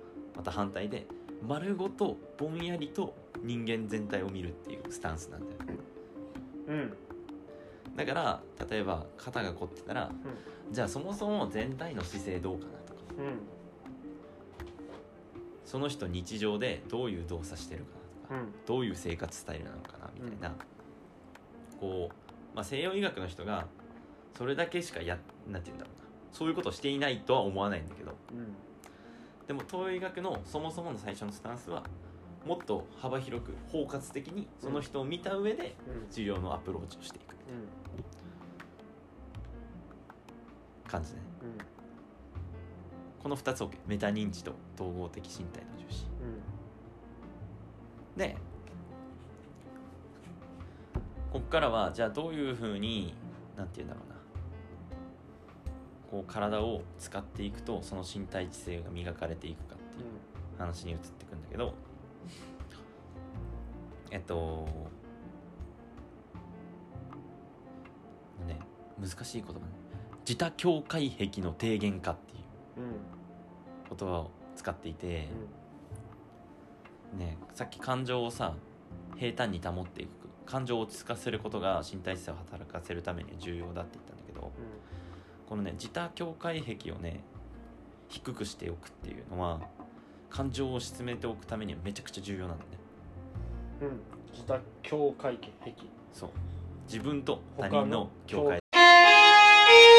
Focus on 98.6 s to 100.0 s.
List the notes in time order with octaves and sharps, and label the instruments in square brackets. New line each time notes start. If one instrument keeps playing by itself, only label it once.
[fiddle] F4
G#4
A#4